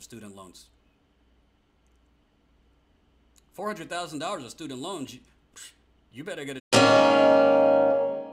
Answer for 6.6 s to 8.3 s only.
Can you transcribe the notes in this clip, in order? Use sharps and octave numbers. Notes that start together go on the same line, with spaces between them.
G#2 D#3 A#3 C#4